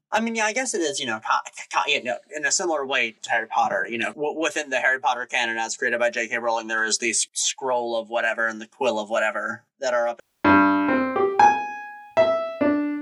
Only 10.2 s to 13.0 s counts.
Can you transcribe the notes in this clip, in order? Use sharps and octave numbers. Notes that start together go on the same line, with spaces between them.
G2
C4
G4
G#5
E5
D4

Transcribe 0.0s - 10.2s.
I mean, yeah, I guess it is, you know, co- co- you know in a similar way to Harry Potter, you know, w- within the Harry Potter canon as created by J.K. Rowling, there is the scroll of whatever and the quill of whatever that are up